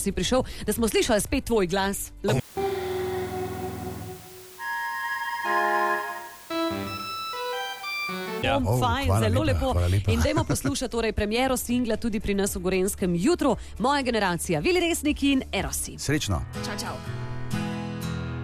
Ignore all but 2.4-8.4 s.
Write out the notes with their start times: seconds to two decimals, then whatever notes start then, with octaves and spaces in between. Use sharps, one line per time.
2.57 E2 G#2 F#4 G4 G5
4.58 A#5 C6 G#6
5.45 G#3 F4 G#5
6.50 E4
6.71 G2
6.87 E6
7.00 E6
7.33 B4
7.53 G5
7.83 D6
8.09 F#3
8.28 A3